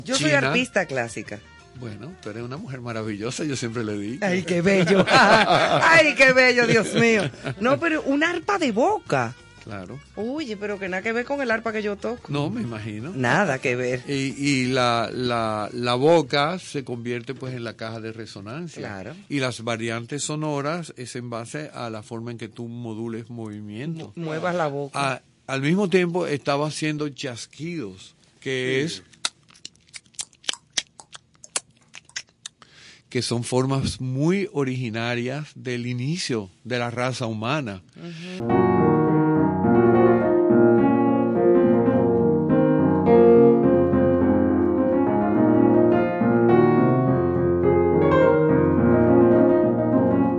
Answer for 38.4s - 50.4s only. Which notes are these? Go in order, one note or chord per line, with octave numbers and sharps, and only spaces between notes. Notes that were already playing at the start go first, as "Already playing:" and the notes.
Already playing: A#2
F#2 F#4
D#3
D#3
F#2
A#2 F4
F#4
F4
F3 F#4
F4
F3 D#4
A#2
A#2 C#4
F3
F3 A#3
C4
A#2
A#3
C4
F#2 A#3
D#3
D#3 C4
F#2
F3 A#3
C#3
F2 C4
F2 C4
G#2 C4
F3
F3 C4
C#4
G#2 D#4
F4
A#2 D#4
C#4
F3
D#4
F3 F4
A#2
D#3 F#4
C3
F2
F2
F2 G#4
D#3
C#5
C5
D#3 A#4
F2
A#2 C4
D#4
F3 C#4
C4
D#4
F3 C#4
D#4
A#2
D#4
F#2 C4
C#4
F3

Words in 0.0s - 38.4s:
Yo soy China. artista clásica. Bueno, tú eres una mujer maravillosa, yo siempre le digo. Ay, qué bello. Ay, qué bello, Dios mío. No, pero un arpa de boca. Claro. Oye, pero que nada que ver con el arpa que yo toco. No, me imagino. Nada que ver. Y, y la, la, la boca se convierte pues en la caja de resonancia. Claro. Y las variantes sonoras es en base a la forma en que tú modules movimiento. Muevas la boca. A- al mismo tiempo estaba haciendo chasquidos, que es que son formas muy originarias del inicio de la raza humana